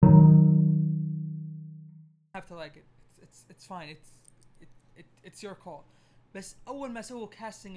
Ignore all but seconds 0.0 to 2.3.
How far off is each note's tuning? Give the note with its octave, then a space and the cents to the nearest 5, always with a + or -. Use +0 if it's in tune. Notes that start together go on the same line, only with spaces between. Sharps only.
D#3 +0 F#3 +0